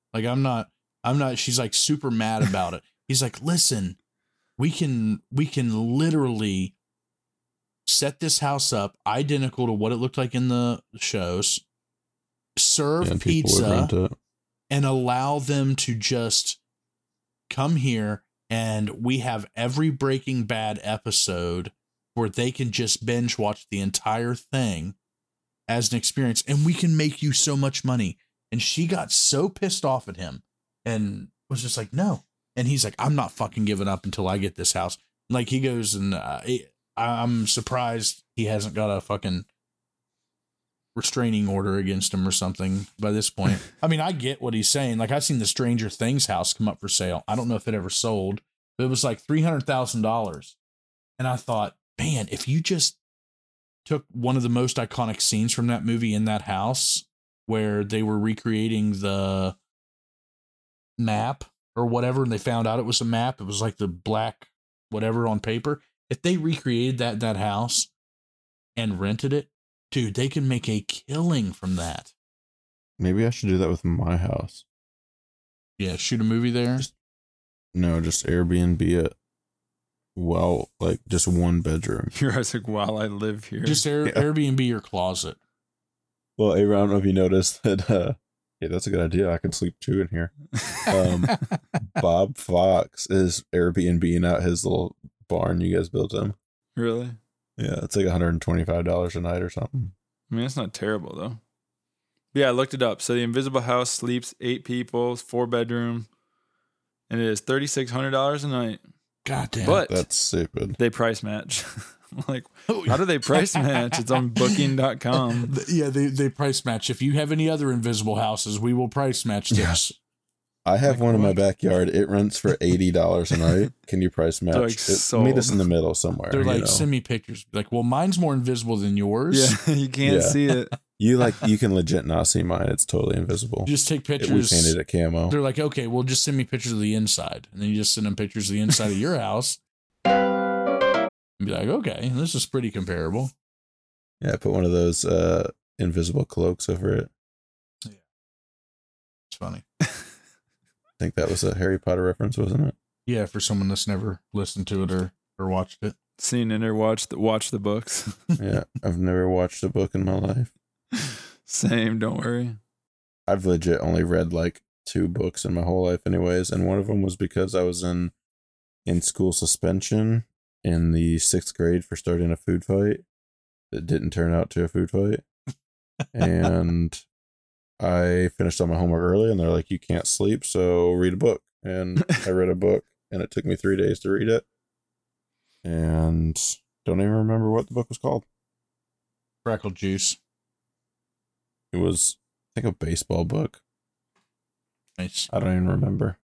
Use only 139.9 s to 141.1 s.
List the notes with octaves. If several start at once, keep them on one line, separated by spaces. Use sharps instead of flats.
G3 C4 B4 F5
C#4 D5
C5 D5
A#3 E4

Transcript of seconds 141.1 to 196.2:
and be like, okay, this is pretty comparable. Yeah, I put one of those uh invisible cloaks over it. Yeah, it's funny. I think that was a Harry Potter reference, wasn't it? Yeah, for someone that's never listened to it or, or watched it. Seen it or watched the, watch the books. Yeah, I've never watched a book in my life. Same, don't worry. I've legit only read like two books in my whole life, anyways, and one of them was because I was in in school suspension in the sixth grade for starting a food fight that didn't turn out to a food fight, and I finished all my homework early, and they're like, "You can't sleep, so read a book." And I read a book, and it took me three days to read it, and don't even remember what the book was called. Crackle juice. It was, I think, a baseball book. Nice. I don't even remember.